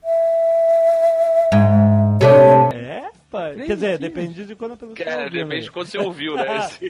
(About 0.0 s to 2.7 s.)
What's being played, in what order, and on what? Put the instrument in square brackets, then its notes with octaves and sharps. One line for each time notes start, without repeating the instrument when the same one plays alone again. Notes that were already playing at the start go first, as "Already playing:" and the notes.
[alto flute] E5
[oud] G#2
[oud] C3 A3 D4 [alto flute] C#5